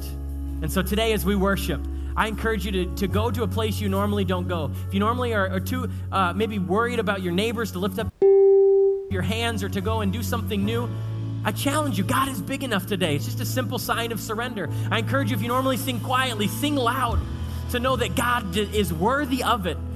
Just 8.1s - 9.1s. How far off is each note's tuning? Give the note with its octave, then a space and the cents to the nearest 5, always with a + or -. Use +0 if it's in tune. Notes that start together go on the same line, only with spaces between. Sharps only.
G4 +0